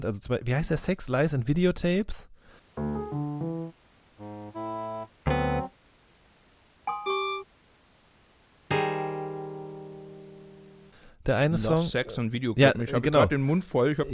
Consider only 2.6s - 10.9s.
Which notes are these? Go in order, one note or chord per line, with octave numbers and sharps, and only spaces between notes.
D2
G#4
D3
E3
G#2
A2 E4
D2 F#3 B3 C4
G#5 C6 D#6
G4 C#6 D6
D#3 G3 G#4 A#4 C5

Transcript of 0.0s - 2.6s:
Also zum Beispiel, wie heißt der Sex, Lies and Videotapes?